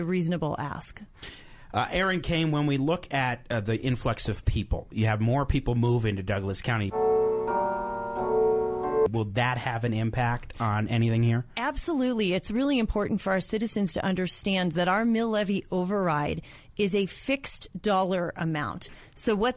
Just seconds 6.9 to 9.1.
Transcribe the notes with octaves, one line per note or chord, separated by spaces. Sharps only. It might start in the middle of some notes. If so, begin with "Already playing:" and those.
Already playing: B2 F#3 A3 A4
A#2 G3 A#4
B2 F#3 A3
D3 F#3 A3 C5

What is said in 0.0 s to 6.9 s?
a reasonable ask. Uh, Erin Kane, when we look at uh, the influx of people, you have more people move into Douglas County.